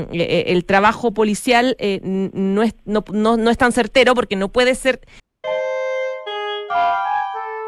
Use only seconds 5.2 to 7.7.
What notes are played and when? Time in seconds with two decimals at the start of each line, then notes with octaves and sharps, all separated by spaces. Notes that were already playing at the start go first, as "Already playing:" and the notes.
5.44 C5 D#5 A5
6.26 G#4
6.70 F5 G5 B5 D6
7.05 G#5
7.35 A4